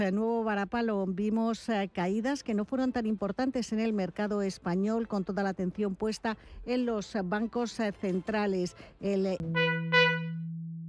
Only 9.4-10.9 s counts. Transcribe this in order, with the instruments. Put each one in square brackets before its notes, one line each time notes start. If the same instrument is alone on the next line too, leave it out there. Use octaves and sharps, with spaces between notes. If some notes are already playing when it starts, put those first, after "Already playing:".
Already playing: [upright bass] E3
[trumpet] B4
B4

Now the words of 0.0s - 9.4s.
eh, nuevo varapalo, vimos eh, caídas que no fueron tan importantes en el mercado español, con toda la atención puesta en los bancos eh, centrales. El